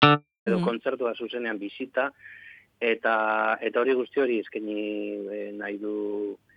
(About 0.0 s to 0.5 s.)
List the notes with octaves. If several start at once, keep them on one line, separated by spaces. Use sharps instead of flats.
D3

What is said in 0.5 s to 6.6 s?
edo kontzertua zuzenean bizita, eta eta hori guzti hori eskaini e, nahi du